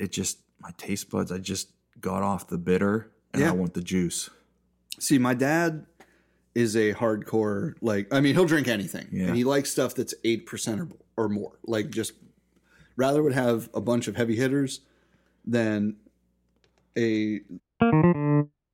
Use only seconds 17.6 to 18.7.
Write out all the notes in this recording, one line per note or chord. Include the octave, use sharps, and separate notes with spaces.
A#3
D#3
F3
D3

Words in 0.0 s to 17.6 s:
it just my taste buds. I just got off the bitter, and Yeah. I want the juice. See, my dad is a hardcore like I mean, he'll drink anything. Yeah. And he likes stuff that's 8% or, or more. Like just rather would have a bunch of heavy hitters than a,